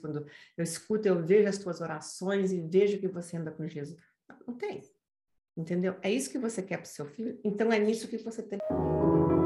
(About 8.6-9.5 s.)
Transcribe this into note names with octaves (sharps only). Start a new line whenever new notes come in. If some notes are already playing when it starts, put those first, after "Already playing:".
Already playing: D#5
E2 D#3 F#3
F#2 C#3 E3 E4
E4
F#3 E4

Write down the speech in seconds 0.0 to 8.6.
quando eu escuto, eu vejo as tuas orações e vejo que você anda com Jesus. Não tem. Entendeu? É isso que você quer para o seu filho? Então é nisso que você tem